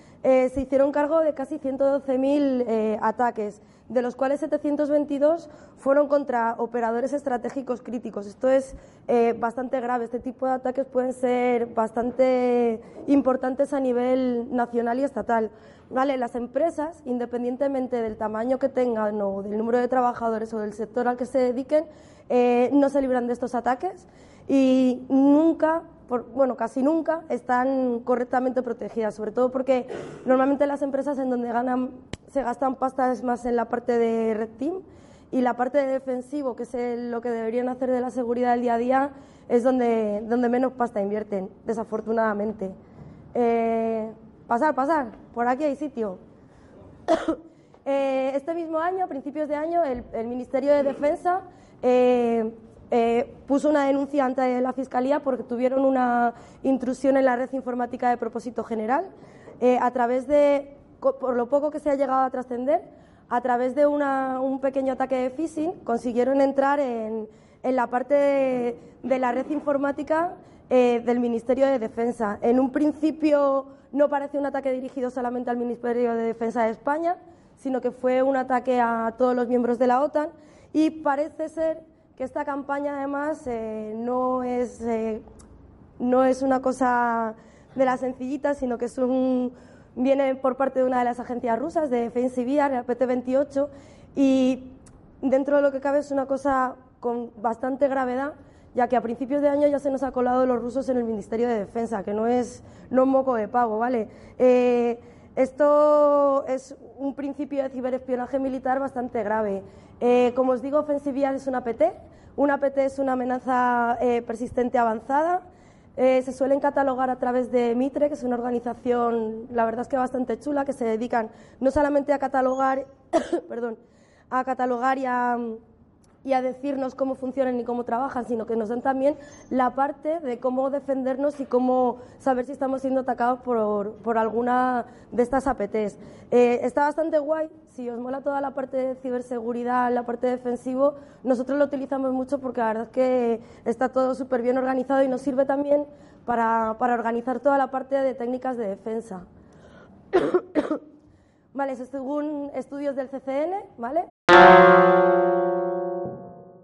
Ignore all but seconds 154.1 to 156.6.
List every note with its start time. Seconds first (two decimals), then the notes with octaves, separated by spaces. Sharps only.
154.29 F3 F#3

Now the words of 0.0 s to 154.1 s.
eh, se hicieron cargo de casi 112.000 eh, ataques, de los cuales 722 fueron contra operadores estratégicos críticos. Esto es eh, bastante grave. Este tipo de ataques pueden ser bastante importantes a nivel nacional y estatal. Vale, las empresas, independientemente del tamaño que tengan o del número de trabajadores o del sector al que se dediquen, eh, no se libran de estos ataques y nunca por, bueno, casi nunca están correctamente protegidas, sobre todo porque normalmente las empresas en donde ganan, se gastan pastas más en la parte de red team y la parte de defensivo, que es lo que deberían hacer de la seguridad del día a día, es donde, donde menos pasta invierten, desafortunadamente. Eh, pasar, pasar, por aquí hay sitio. eh, este mismo año, a principios de año, el, el Ministerio de Defensa eh, eh, puso una denuncia ante la Fiscalía porque tuvieron una intrusión en la red informática de propósito general eh, a través de, por lo poco que se ha llegado a trascender, a través de una, un pequeño ataque de phishing consiguieron entrar en, en la parte de, la red informática eh, del Ministerio de Defensa. En un principio no parece un ataque dirigido solamente al Ministerio de Defensa de España, sino que fue un ataque a todos los miembros de la OTAN y parece ser que esta campaña además eh, no, es, eh, no es una cosa de las sencillitas, sino que es un, viene por parte de una de las agencias rusas, de FNCBR, el PT-28, y dentro de lo que cabe es una cosa con bastante gravedad, ya que a principios de año ya se nos ha colado los rusos en el Ministerio de Defensa, que no es no un moco de pago, ¿vale? Eh, esto es un principio de ciberespionaje militar bastante grave. Eh, como os digo, Offensive es una PT. Una PT es una amenaza eh, persistente avanzada. Eh, se suelen catalogar a través de Mitre, que es una organización, la verdad es que bastante chula, que se dedican no solamente a catalogar, perdón, a catalogar y a, y a decirnos cómo funcionan y cómo trabajan, sino que nos dan también la parte de cómo defendernos y cómo saber si estamos siendo atacados por, por alguna de estas APTs. Eh, está bastante guay, si os mola toda la parte de ciberseguridad, la parte defensivo, nosotros lo utilizamos mucho porque la verdad es que está todo súper bien organizado y nos sirve también para, para organizar toda la parte de técnicas de defensa. Vale, según estudios del CCN, ¿vale?